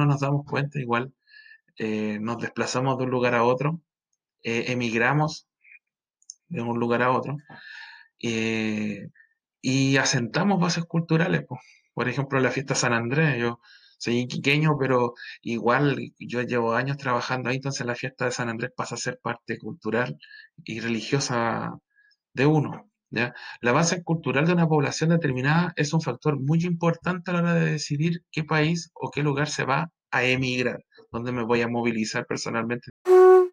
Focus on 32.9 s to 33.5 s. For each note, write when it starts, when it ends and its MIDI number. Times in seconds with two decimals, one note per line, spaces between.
33.07 33.40 66